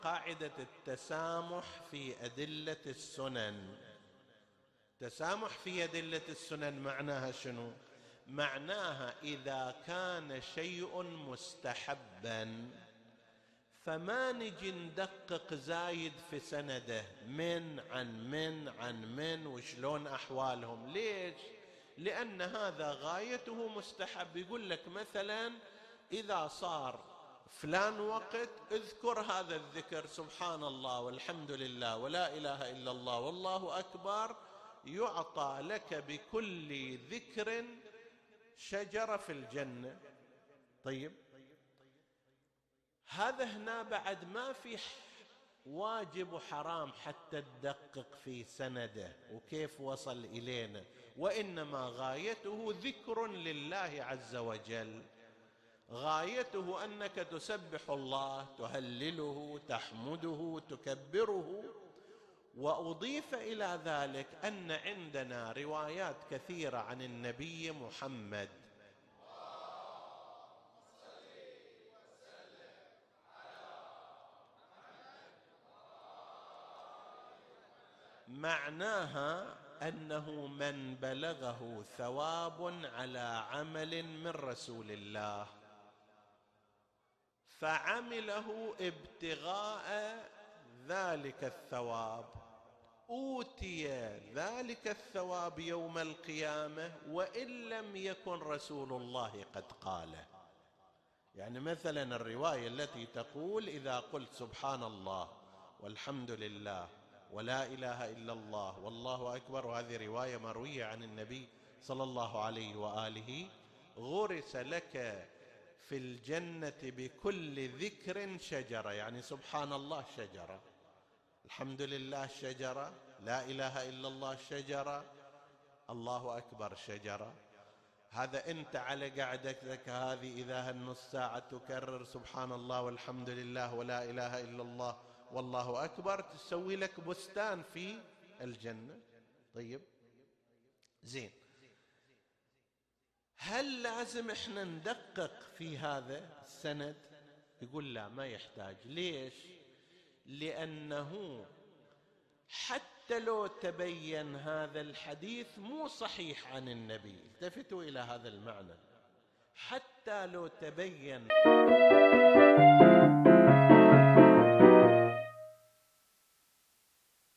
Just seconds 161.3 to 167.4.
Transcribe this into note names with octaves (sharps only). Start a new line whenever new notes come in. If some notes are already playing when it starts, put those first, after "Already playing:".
Already playing: D#5
A#3 D#4 F#4
B3 E5
D4 G4 B4 D5
B3
D4 G4 B4 D5
D3 F5
F3 G#3 C4 E4
D3
F3 G#3 C4 E4
C#3 E5
F#3 A3 C4 D#4
C#3
F#3 A3 C4 D#4
A#2 D#5
F#3 B3 D#4 G4
A#2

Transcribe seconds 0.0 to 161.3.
قاعدة التسامح في أدلة السنن. تسامح في أدلة السنن معناها شنو؟ معناها إذا كان شيء مستحبا فما نجي ندقق زايد في سنده من عن من عن من وشلون أحوالهم. ليش؟ لأن هذا غايته مستحب. يقول لك مثلا إذا صار فلان وقت اذكر هذا الذكر سبحان الله والحمد لله ولا إله إلا الله والله أكبر يعطى لك بكل ذكر شجرة في الجنة. طيب هذا هنا بعد ما في واجب وحرام حتى تدقق في سنده وكيف وصل إلينا وإنما غايته ذكر لله عز وجل. غايته أنك تسبح الله تهلله تحمده تكبره. وأضيف إلى ذلك أن عندنا روايات كثيرة عن النبي محمد. معناها أنه من بلغه ثواب على عمل من رسول الله. فعمله ابتغاء ذلك الثواب. أوتي ذلك الثواب يوم القيامة وإن لم يكن رسول الله قد قاله. يعني مثلا الرواية التي تقول إذا قلت سبحان الله والحمد لله ولا إله إلا الله والله أكبر وهذه رواية مروية عن النبي صلى الله عليه وآله. غرس لك في الجنة بكل ذكر شجرة يعني سبحان الله شجرة. الحمد لله شجرة لا إله إلا الله شجرة الله أكبر شجرة. هذا أنت على قعدتك هذه اذا هالنص ساعة تكرر سبحان الله والحمد لله ولا إله إلا الله والله أكبر تسوي لك بستان في الجنة. طيب؟ زين. هل لازم إحنا ندقق في هذا السند؟ يقول لا ما يحتاج. ليش؟ لأنه حتى لو تبين هذا الحديث مو صحيح عن النبي. التفتوا إلى هذا المعنى. حتى لو تبين